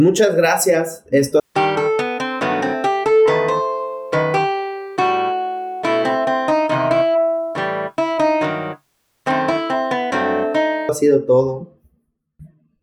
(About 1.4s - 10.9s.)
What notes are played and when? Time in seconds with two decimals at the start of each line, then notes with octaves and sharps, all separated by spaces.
1.55 G2 D#3 G3 G4
1.77 A4
1.99 B3
2.20 C4
2.41 G2 D#3 F#3 A3 B3
2.62 C4
2.84 G4
3.06 A4
3.27 E2 D#3 A3 B4
3.48 C5
4.12 F#2 D#3 B4
4.34 G4
4.98 A2 G3 F#4
5.83 B2 A3 E4
6.05 C4
6.27 C4
6.48 D#4
6.69 E2 C3 D#3 D#4
6.91 E4
7.55 A2 E3 G3
7.98 E4
8.19 D#4
8.41 G2 D#3 F#3
9.26 F#2 D#3 A3 C4
9.48 E4
9.70 C4
9.91 B3
10.12 G2 F#3 A3 C4
10.54 D#4